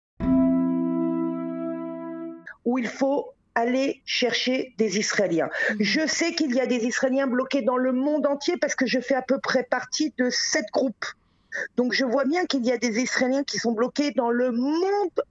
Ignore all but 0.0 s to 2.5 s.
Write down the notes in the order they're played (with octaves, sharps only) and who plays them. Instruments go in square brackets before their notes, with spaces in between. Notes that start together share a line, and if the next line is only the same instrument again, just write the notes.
[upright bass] F3 C4 [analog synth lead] E4